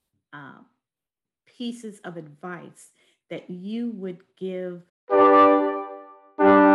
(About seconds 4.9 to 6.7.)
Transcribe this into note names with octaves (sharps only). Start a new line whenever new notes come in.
D4 G4 B4 D5
G3 D4 G4